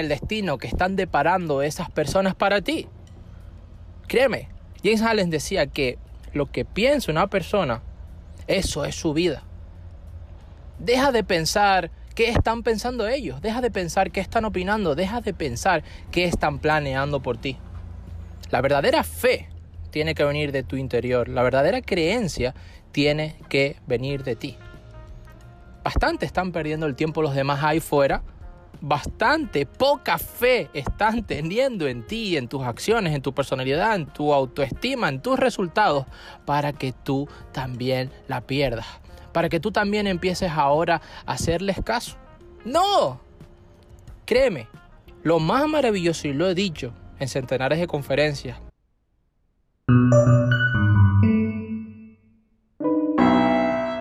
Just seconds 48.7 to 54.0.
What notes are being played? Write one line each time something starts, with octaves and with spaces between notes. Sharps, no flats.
B2
D5
B2
F#6
G#2
G2
A3
D4 D#4 B4
B1 E5